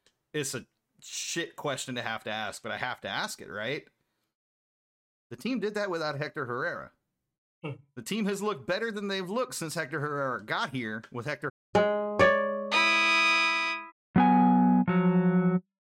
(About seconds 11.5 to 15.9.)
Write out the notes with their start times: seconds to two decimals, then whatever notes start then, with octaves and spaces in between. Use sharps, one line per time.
11.75 G#3
12.19 C#5 D5
12.72 E4 D#6
14.16 F#3 B3 G#5
14.88 F3 F#3